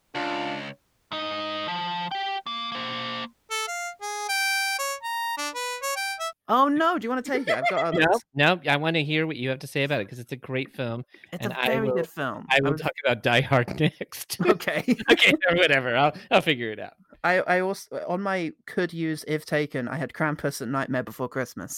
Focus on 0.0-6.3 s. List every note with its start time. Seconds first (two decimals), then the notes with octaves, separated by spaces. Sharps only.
0.15 C#2 D4 F4
1.12 G#2 D#4
1.68 F3
2.11 G4 G5
2.46 A#3
2.72 A#3 C5
3.50 A4
3.67 F5
4.01 G#4
4.29 G5
4.78 C#5
5.03 A#5
5.37 D4
5.54 B4
5.82 C#5
5.96 G5
6.19 E5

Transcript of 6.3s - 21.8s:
Oh no! Do you want to take it? I've got others. No, no, I want to hear what you have to say about it because it's a great film. It's And a I very will- good film. I will was- talk about Die Hard next. Okay. okay, or whatever. I'll I'll figure it out. I I also on my could use if taken. I had Krampus and Nightmare Before Christmas.